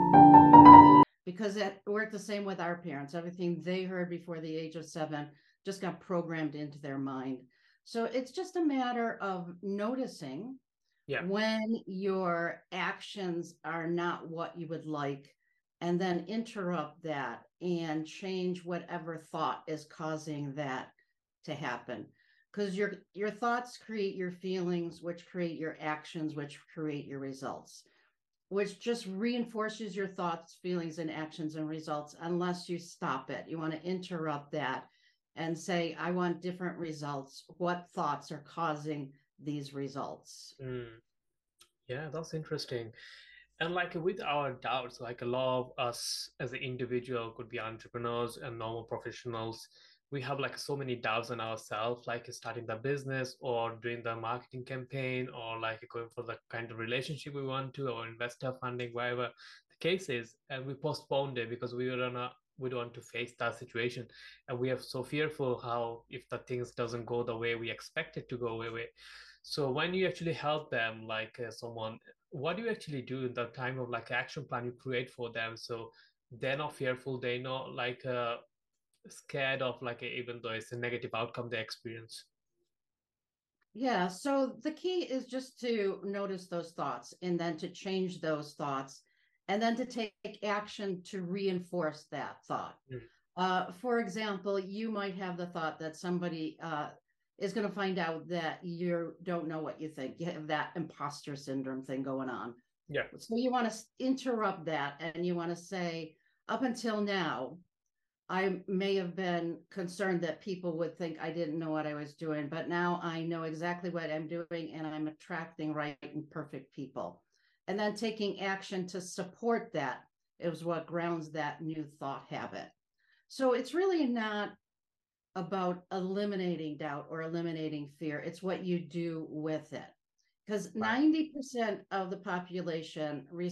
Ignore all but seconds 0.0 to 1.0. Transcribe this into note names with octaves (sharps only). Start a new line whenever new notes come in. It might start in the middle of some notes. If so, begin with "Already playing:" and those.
Already playing: D3 F3 A5 A#5
D3 G5
A5
D3 A#5
B5
A#5